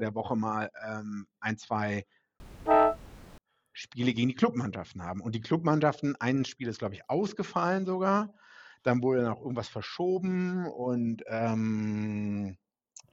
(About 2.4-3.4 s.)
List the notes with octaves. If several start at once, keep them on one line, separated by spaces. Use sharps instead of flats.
D#4 A4 E5 G5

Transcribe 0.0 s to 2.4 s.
der Woche mal ähm, ein, zwei